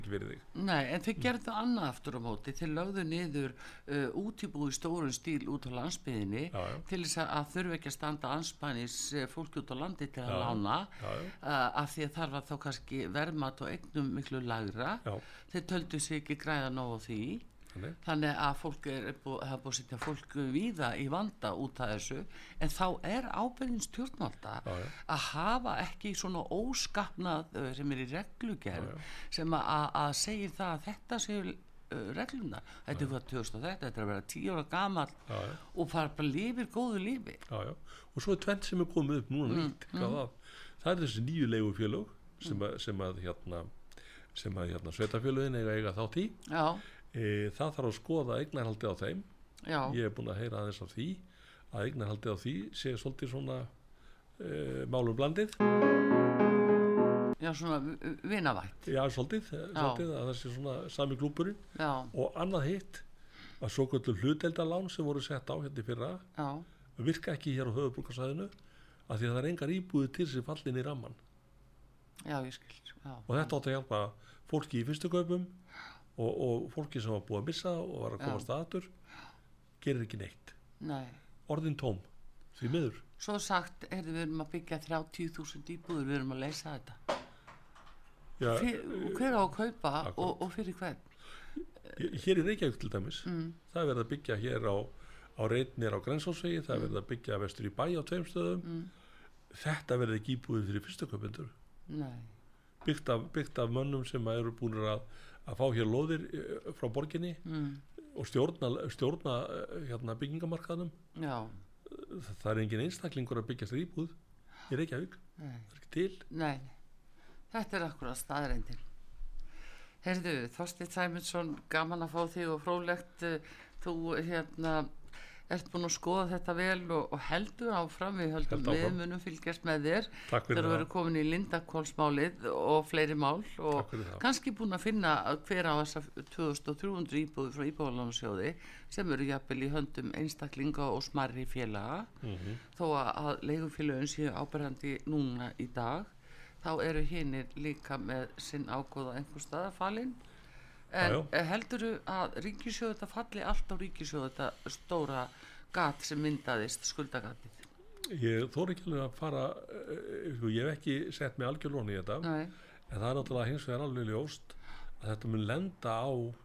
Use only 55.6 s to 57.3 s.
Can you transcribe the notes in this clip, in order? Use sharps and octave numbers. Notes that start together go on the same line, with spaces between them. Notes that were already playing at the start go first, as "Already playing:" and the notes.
Already playing: B2 G#3
C#4
B2
G#3
G#3
B2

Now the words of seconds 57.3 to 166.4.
Já, svona vi- vinavætt. Já, svolítið, svolítið að það sé svona sami klúpurinn já, og annað hitt að svo kvöldu hluteldalán sem voru sett á hérna í fyrra já, virka ekki hér á höfubrúkarsæðinu að því að það er engar íbúið til sem fallin í ramman já, ég skil já, og þetta átti að hjálpa fólki í fyrstu kaupum og, og fólki sem var búið að missa og var að komast aðatur gerir ekki neitt. Nei. Orðin tóm, því miður. Svo sagt, heyrðu, við erum að byggja 30.000 íbúður, við erum að leysa þetta. Já, Fyr, hver á að kaupa og, og fyrir hvern? hér í Reykjavík til dæmis Mm. það er verið að byggja hér á, á reynir á Grensásvegi, það er verið að byggja vestur í bæ á tveim stöðum. Mm. þetta verið ekki íbúið fyrir Nei, byggt byggt af mönnum sem eru búin að, að fá hér lóðir eh, frá borginni mm. og stjórna, stjórna eh, hérna, byggingamarkaðnum. Já, það er engin einstaklingur að byggja sér íbúð í Reykjavík, nei, það er ekki til. Nei, þetta er akkurat staðreindin. Heyrðu, Þorsteinn Sæmundsson, gaman að fá þig og frólægt, eh, þú hérna, ert búin að skoða þetta vel og, og heldur áfram, við höldum Held við munum fylgjast með þér. Þegar það. verður komin í Lindakólsmálið og fleiri mál og kannski búin að finna hver á þessa 2300 íbúður frá íbúðalansjóði sem eru jafnvel í höndum einstaklinga og smarri félaga Mhm. þó að, leigufélögin séu áberandi núna í dag þá eru hinnir líka með sinn ágóða einhver staðafalinn en Já, já. heldur þú að ríkisjóð þetta falli allt á ríkisjóð þetta stóra gat sem myndaðist skuldagatið? Ég þór ekki alveg að fara uh, sko, ég hef ekki sett mig algjörlóni í þetta Nei, en það er náttúrulega hins vegar alveg ljóst að þetta mun lenda á